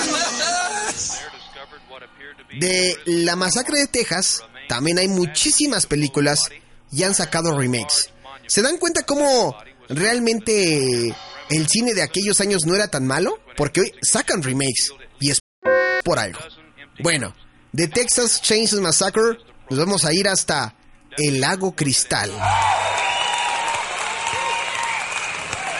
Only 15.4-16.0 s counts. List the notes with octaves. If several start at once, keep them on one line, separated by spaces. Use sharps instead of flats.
F#4 C5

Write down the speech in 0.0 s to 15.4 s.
De la masacre de Texas también hay muchísimas películas y han sacado remakes. ¿Se dan cuenta cómo realmente el cine de aquellos años no era tan malo, porque hoy sacan remakes y es